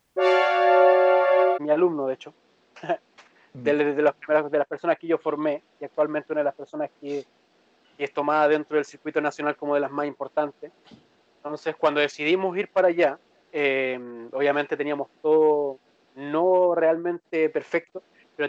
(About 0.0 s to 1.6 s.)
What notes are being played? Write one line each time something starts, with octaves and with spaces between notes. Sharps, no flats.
F#4 C#5 D5 F5 A5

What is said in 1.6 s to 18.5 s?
mi alumno, de hecho, de, de, las primeras, de las personas que yo formé y actualmente una de las personas que, es tomada dentro del circuito nacional como de las más importantes. Entonces, cuando decidimos ir para allá, eh, obviamente teníamos todo no realmente perfecto, pero